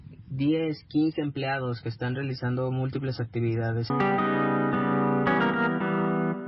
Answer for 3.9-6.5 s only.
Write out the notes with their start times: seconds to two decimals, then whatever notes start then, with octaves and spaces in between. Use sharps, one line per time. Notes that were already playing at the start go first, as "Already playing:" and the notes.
Already playing: C#3 B3
4.00 G3 G4
4.18 C#3 G3 B3 D#4 D#5
4.73 C#3 G3 B3
5.26 E3 G3 B3 C#4 C#5
5.40 A#3 A#4
5.53 A#3 A#4
5.80 E3 G3 B3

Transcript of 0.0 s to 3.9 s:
10, 15 empleados que están realizando múltiples actividades.